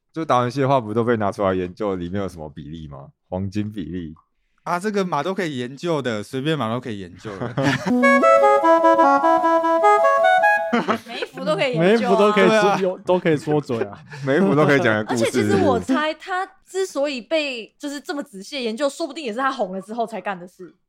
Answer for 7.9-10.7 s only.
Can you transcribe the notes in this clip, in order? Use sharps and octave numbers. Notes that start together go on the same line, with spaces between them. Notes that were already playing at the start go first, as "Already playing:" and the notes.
Already playing: B3
C#5
C#5 E5
G#4
E4 E5
E5
E4 C#5
E4
C#4 F#5
E4 F#5
E4 E5
E4
G#4
C#5
F#5
G#5